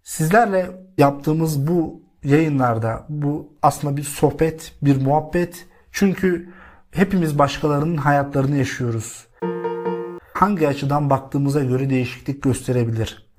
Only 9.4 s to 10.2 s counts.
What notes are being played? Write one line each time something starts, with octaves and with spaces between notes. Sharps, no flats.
F3 A#4
A#4
F3 A#4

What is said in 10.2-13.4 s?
Hangi açıdan baktığımıza göre değişiklik gösterebilir.